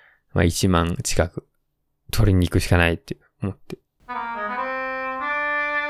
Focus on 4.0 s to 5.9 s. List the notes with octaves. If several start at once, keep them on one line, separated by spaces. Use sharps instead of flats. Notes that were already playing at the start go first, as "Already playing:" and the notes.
B3
A#3
G#3
B3
C4
D4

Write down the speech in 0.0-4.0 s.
まあ1万近く 取りに行くしかないって思って。